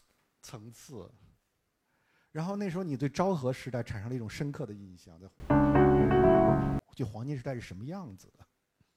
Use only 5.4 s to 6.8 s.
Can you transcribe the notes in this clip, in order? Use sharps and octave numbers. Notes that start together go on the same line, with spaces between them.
C#2 D4
C#2 F#4
A2
F#4
F#3 E4
F#4
C#2